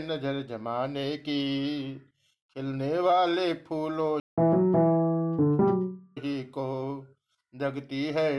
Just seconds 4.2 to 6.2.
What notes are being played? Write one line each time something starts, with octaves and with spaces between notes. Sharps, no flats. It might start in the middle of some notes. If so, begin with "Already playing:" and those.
E3
F#3
E3
D3
G3
F#3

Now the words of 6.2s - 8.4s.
ही को जगती है